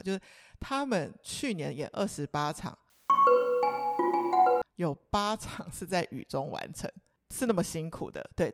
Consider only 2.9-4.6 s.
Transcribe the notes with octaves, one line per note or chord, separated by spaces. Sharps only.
C#6
B4
G#5
F4
G#5
F#5
B4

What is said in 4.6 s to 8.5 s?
有八场是在雨中完成，是那么辛苦的，对。